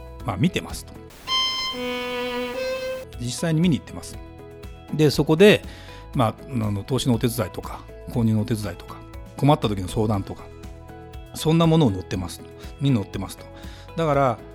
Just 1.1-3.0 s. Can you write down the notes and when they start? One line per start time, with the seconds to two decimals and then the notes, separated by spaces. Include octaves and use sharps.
1.29 C6
1.75 B3
2.56 C5